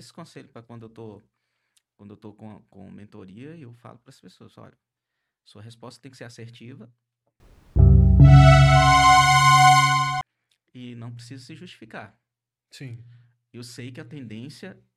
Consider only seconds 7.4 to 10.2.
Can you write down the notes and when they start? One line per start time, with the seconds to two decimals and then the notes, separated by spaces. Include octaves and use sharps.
7.76 C2 F#2 C3
8.20 C#3 E5 F#5
8.61 F#5 C6